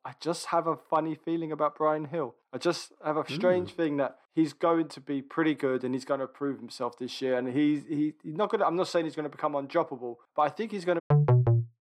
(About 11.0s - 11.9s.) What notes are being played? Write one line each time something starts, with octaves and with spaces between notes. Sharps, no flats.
D3
B2
A#2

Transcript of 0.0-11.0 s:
I just have a funny feeling about Bryan Gil. I just have a strange thing that he's going to be pretty good and he's going to prove himself this year. And he's he, he's not going. to I'm not saying he's going to become undroppable, but I think he's going to